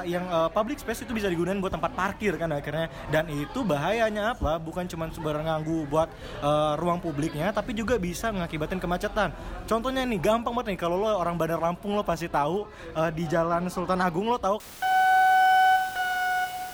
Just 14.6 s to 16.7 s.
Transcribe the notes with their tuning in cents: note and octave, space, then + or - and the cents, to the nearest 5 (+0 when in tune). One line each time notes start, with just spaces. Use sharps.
F#5 +25
F#5 -15